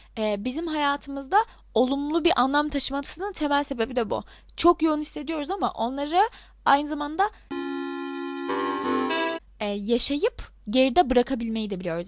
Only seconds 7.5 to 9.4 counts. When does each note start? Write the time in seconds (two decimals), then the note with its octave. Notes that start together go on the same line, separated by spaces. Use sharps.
7.51 C#4 F4
8.49 G2
8.84 G2 C4 F4 A4
9.10 E4 G4